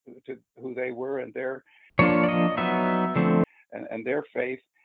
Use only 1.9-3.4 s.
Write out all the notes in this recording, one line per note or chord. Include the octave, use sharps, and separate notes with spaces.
F3 A#3 D4 F4 C#5
D5
D#5
F#3 B3 D#4 E5
D3 F3 A3 C4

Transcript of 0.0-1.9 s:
to who they were and their